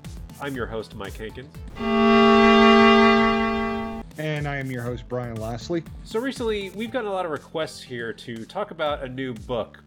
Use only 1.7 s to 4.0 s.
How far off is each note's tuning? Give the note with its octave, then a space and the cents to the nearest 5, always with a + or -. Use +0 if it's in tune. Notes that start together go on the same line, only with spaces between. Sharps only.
A3 +40 G4 +40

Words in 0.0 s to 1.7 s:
I'm your host, Mike Hankins.